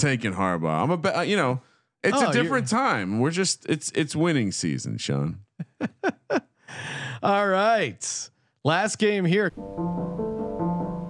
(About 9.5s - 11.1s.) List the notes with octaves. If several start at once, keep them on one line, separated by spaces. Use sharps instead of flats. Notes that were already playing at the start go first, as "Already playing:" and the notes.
G2
F3
G1
A3
G2
F3
G1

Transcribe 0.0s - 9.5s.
taking Harbaugh. I'm a be- uh, you know, it's Oh, a different time. We're just it's it's winning season, Sean. All right. Last game here.